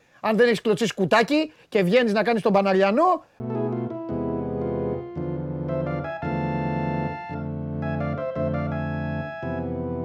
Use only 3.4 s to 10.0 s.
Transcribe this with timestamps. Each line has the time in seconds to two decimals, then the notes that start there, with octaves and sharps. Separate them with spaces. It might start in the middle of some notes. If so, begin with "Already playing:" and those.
Already playing: B2 A3
3.50 A4
3.55 E4 G#4
3.73 F4
3.90 E4
4.09 E2 C3 G#3 B3
4.62 F4
5.15 E2 D3 F3
5.68 C5 E5
5.86 D5 F5
6.04 E5 G#5
6.22 E2 D3 F3 A3 F5 A5
7.29 F2 D3 A3
7.82 E5 G#5
8.00 D5 F5
8.18 C5 E5
8.35 F2 D3 A3 C5 E5
8.54 D5 F5
8.72 E5 G#5
9.42 F2 C3 E3 B3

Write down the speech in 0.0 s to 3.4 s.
Αν δεν έχεις κλωτσίσει κουτάκι και βγαίνεις να κάνεις τον Παναριανό,